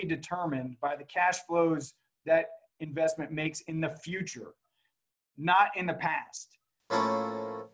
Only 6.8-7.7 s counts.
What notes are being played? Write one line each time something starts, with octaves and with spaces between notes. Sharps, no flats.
A2 F3 A3 A#3 C#4 E4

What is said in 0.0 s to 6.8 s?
determined by the cash flows that investment makes in the future, not in the past